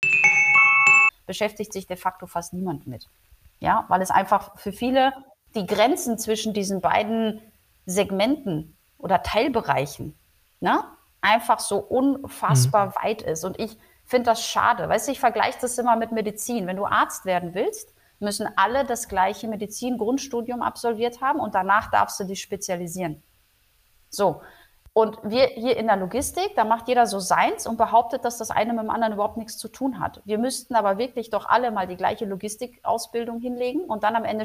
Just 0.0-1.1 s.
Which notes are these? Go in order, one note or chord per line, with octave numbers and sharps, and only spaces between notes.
E7
D#7
G#5 C#7
C#6 E6 E7
G#5 E7